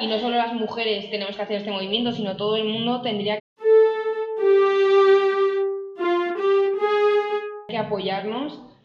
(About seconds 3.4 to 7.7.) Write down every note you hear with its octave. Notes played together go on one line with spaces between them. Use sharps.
A4
G4
F4
G4
G#4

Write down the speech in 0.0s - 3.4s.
Y no solo las mujeres tenemos que hacer este movimiento, sino todo el mundo tendría